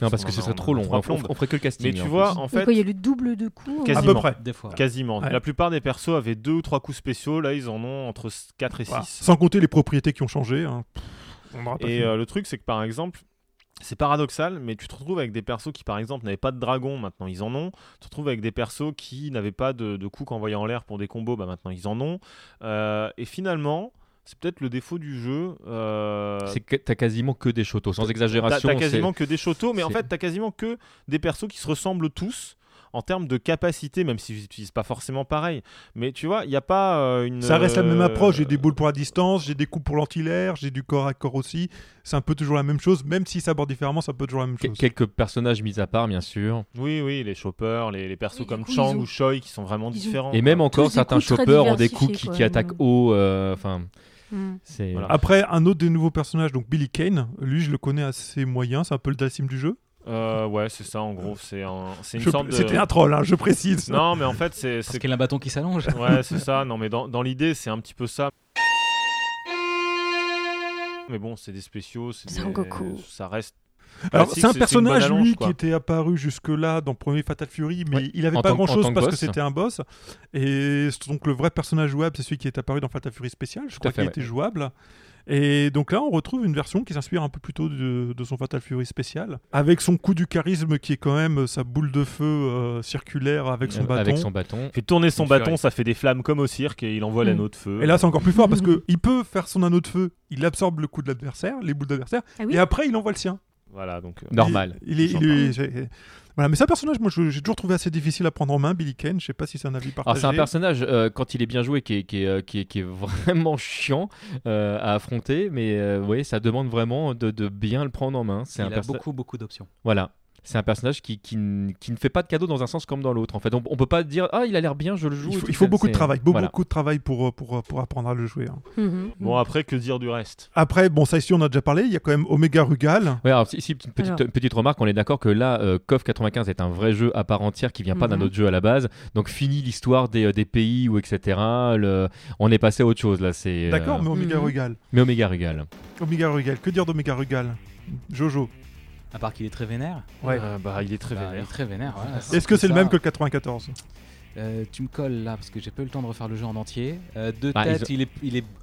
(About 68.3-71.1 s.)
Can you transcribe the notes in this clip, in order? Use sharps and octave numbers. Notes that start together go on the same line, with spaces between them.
A#5
F4